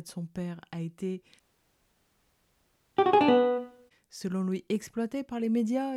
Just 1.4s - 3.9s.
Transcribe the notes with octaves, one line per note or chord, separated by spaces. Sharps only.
G4
F#4
G#4
D4
B3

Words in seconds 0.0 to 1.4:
de son père a été